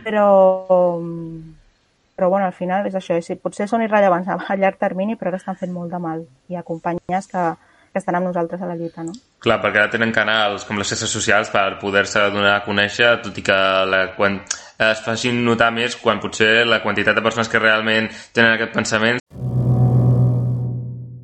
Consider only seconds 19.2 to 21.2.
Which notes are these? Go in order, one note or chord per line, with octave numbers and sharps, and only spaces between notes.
F1 B1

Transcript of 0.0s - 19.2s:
però, però bueno, al final és això, és, potser són irrellevants a, a llarg termini, però ara estan fent molt de mal. Hi ha companyes que, que estan amb nosaltres a la lluita, no? Clar, perquè ara tenen canals com les xarxes socials per poder-se donar a conèixer, tot i que la, quan es facin notar més quan potser la quantitat de persones que realment tenen aquest pensament